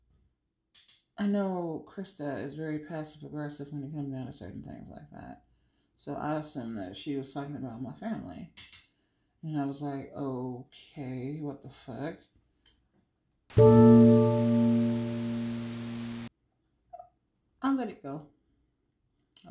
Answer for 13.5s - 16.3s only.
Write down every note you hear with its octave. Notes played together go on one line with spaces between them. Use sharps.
A#2 A#3 A4 D5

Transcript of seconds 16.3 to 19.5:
I let it go. I